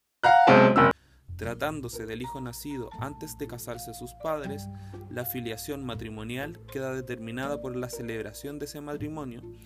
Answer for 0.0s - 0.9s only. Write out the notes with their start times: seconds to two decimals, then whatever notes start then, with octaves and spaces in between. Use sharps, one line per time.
0.24 F5 F#5 A#5 F#6
0.47 B1 C3 G#3 C#4 C5 A5
0.76 F#1 C3 E6